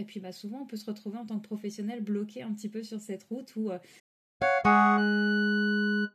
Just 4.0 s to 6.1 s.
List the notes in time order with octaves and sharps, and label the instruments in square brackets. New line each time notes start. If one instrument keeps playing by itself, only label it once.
[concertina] C#5 F#5 [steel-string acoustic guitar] F5
[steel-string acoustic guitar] G#3 [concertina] G#4 F#5 C#6
[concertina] F#6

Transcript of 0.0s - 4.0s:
Et puis bah, souvent, on peut se retrouver en tant que professionnel bloqué un petit peu sur cette route où euh,